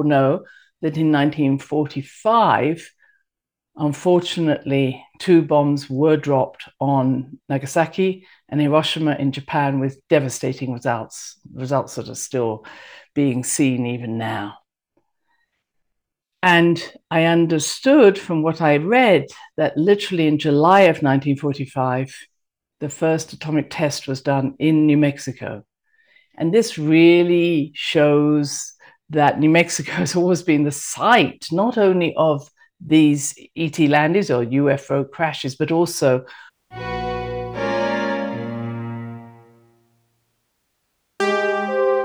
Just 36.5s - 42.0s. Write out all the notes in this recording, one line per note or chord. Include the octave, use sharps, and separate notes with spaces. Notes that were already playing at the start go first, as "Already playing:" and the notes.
A#1 F#4 B4
G#3 A#3 C#4 F4 A#4 D5
A#2
G#3 G4
C5